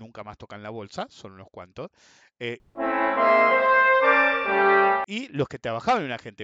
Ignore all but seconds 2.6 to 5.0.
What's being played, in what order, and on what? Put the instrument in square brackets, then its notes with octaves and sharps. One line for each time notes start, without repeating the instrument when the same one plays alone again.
[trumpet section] A3 C4 C#4 E4
G#3 A#3 C4 D#4 E5 C6
C5
C#4 A#4 D5 A5 D6
G3 A3 C#4 G4